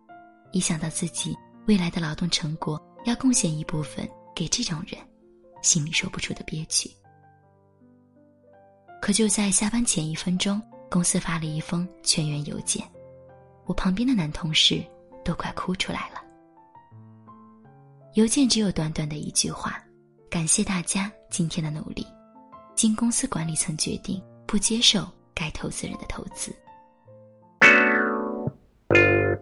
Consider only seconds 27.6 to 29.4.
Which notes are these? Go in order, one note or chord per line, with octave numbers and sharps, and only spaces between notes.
A3 B3 C#4 D4 F#4 A4
G1 F4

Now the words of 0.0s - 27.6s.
一想到自己未来的劳动成果，要贡献一部分给这种人，心里说不出的憋屈。可就在下班前一分钟，公司发了一封全员邮件，我旁边的男同事都快哭出来了。邮件只有短短的一句话：“感谢大家今天的努力，经公司管理层决定，不接受该投资人的投资。”